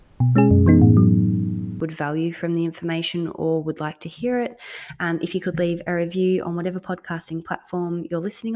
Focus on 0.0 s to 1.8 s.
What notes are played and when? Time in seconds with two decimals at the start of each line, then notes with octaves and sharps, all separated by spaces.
0.20 B2
0.35 G#3 C#4 G#4
0.51 F#2
0.66 E3 B3 D#4
0.82 A2
0.97 F#3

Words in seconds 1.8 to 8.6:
would value from the information or would like to hear it. Um, if you could leave a review on whatever podcasting platform you're listening